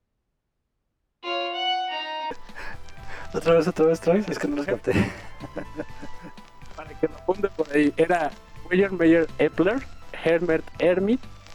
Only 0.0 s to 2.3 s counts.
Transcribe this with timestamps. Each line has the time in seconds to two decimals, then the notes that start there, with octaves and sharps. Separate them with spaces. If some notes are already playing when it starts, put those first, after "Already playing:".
1.23 F4 C#5
1.52 F#5
1.89 D#4 A#5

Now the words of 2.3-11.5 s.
Otra vez, otra vez, Troy. Es que no los capté. para que lo apunte por ahí, era William Meyer Epler, Herbert Hermit.